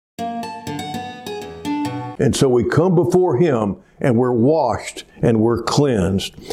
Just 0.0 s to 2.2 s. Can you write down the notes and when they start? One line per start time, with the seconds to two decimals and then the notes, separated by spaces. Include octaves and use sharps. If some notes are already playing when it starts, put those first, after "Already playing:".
0.19 A#3
0.43 A5
0.67 D3
0.79 F#5
0.94 B3
1.26 G#4
1.42 E2
1.65 D4
1.85 B2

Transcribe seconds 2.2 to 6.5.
And so we come before Him and we're washed and we're cleansed.